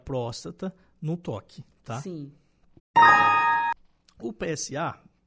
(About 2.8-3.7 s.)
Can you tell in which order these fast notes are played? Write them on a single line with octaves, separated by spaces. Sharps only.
A#5 A#6 D#6 G#6 G#5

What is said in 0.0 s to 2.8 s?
próstata no toque, tá? Sim.